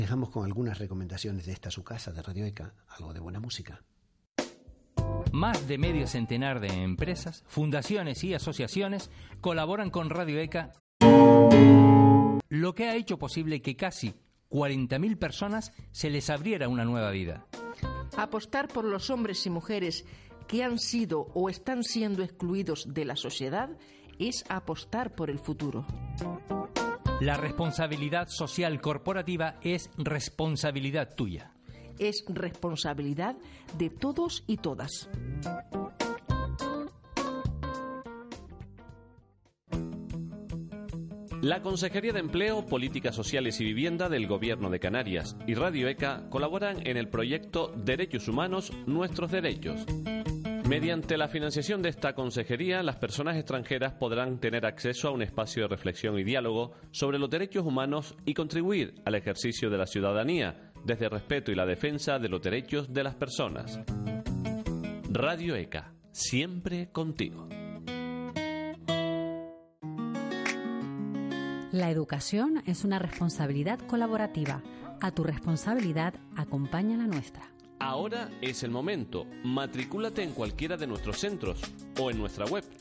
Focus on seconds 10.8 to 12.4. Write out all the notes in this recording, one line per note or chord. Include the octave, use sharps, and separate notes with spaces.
A#2 C#3
A2 C#3 G#4